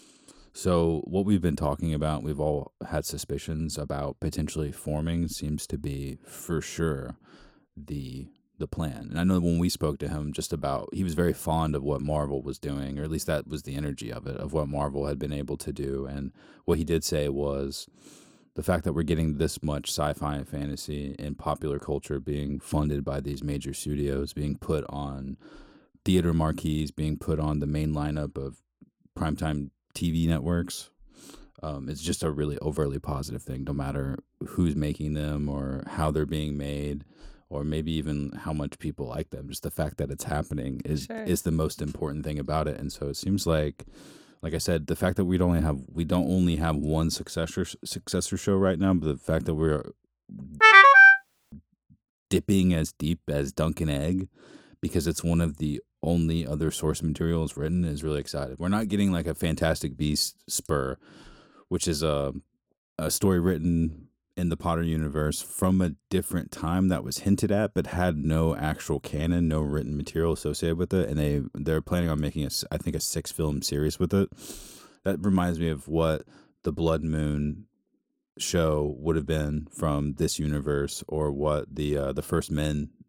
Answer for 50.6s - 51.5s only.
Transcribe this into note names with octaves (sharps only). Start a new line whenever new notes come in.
A4
G4
C#5
G5